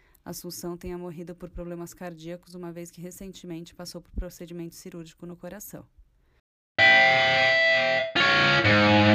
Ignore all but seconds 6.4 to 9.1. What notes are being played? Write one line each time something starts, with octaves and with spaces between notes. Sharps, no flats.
E5 G5
F4 C#5
G#2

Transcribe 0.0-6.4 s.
Assunção tenha morrido por problemas cardíacos, uma vez que recentemente passou por procedimento cirúrgico no coração.